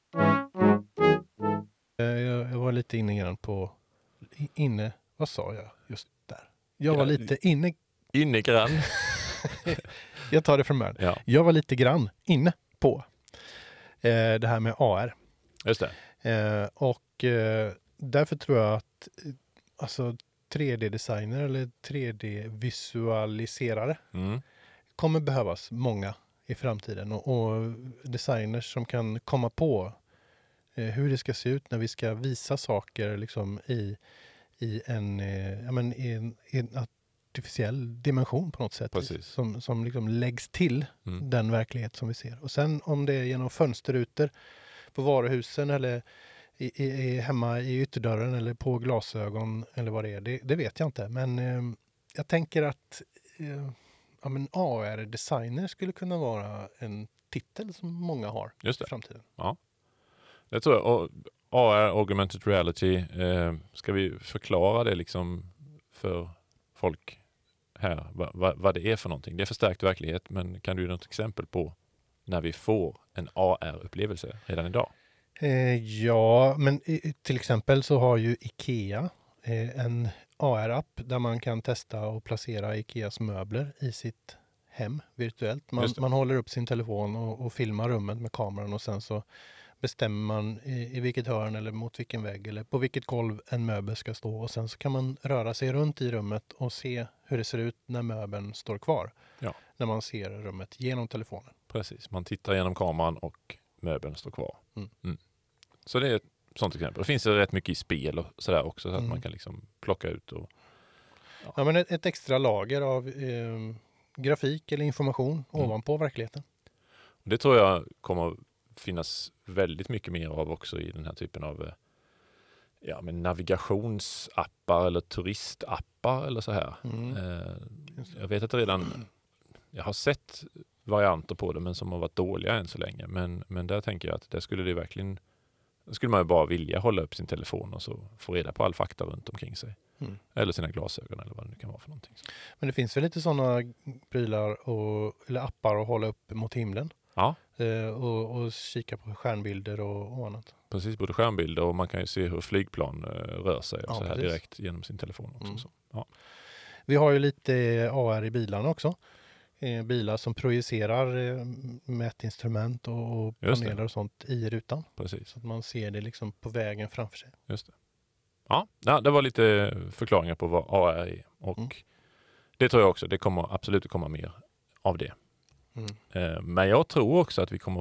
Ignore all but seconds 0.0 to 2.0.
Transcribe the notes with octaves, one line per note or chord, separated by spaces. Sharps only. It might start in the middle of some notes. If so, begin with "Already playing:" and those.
G#2 E3 C#4
G#2 F#3
E2 D#3 F#3 G#4
G#2 E3 A4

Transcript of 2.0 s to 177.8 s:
jag, jag var lite inne på, inne, vad sa jag just? Jag var lite inne, Inne grann. jag tar det från början. Ja, Jag var lite grann inne på eh, det här med AR. just det. Eh, och eh, därför tror jag att eh, alltså 3D-designer eller 3D-visualiserare Mm. kommer behövas många i framtiden. Och, och designers som kan komma på eh, hur det ska se ut när vi ska visa saker liksom i, i, en, eh, ja, men i, en, i en artificiell dimension på något sätt. Precis. Som, som liksom läggs till Mm. den verklighet som vi ser. Och sen om det är genom fönsterrutor på varuhusen eller i, i, hemma i ytterdörren eller på glasögon eller vad det är, det, det vet jag inte. Men eh, jag tänker att eh, ja, men AR-designer skulle kunna vara en titel som många har i framtiden. Det tror jag. Och AR, augmented reality, eh, ska vi förklara det liksom för folk här, va, va, vad det är för någonting? Det är förstärkt verklighet, men kan du ge något exempel på när vi får en AR-upplevelse redan idag? Eh, ja, men i, till exempel så har ju Ikea eh, en AR-app där man kan testa och placera Ikeas möbler i sitt hem virtuellt. Man, man håller upp sin telefon och, och filmar rummet med kameran och sen så bestämmer man i, i vilket hörn eller mot vilken vägg eller på vilket golv en möbel ska stå och sen så kan man röra sig runt i rummet och se hur det ser ut när möbeln står kvar. Ja. När man ser rummet genom telefonen. Precis, man tittar genom kameran och möbeln står kvar. Mm. Så det är ett sånt exempel. Det finns ju rätt mycket i spel och sådär också så att Mm. man kan liksom plocka ut och Ja, men ett, ett extra lager av eh, grafik eller information Mm. ovanpå verkligheten. Det tror jag kommer finnas väldigt mycket mer av också i den här typen av eh, ja, men navigationsappar eller turistappar eller så här. Mm. Eh, jag vet att redan, jag har sett varianter på det men som har varit dåliga än så länge. Men, men där tänker jag att där skulle det verkligen, skulle man ju bara vilja hålla upp sin telefon och så få reda på all fakta runt omkring sig. Mm. Eller sina glasögon eller vad det nu kan vara för någonting. Men det finns väl lite sådana prylar och, eller appar att hålla upp mot himlen Ja, eh, och, och kika på stjärnbilder och, och annat. precis. Både skärmbilder och man kan ju se hur flygplan eh, rör sig och Ja, så här precis. direkt genom sin telefon också. Mm. Ja. Vi har ju lite AR i bilarna också. Eh, bilar som projicerar eh, mätinstrument och, och paneler och sånt i rutan. Precis, Så att man ser det liksom på vägen framför sig. just det. Ja, ja, det var lite förklaringar på vad AR är och Mm. det tror jag också. Det kommer absolut att komma mer av det. Mm. Men jag tror också att vi kommer